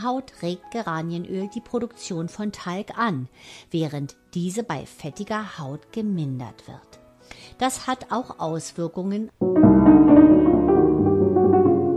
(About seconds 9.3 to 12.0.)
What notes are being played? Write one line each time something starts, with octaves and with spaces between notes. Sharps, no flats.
F#3
D#4
C2
D3 D#4
D2 D4
D#4
F#3
F4
D2
G4
D#3 F#4
G2
G4
F#3
F#4
G2 G4
F#4
C#3 F4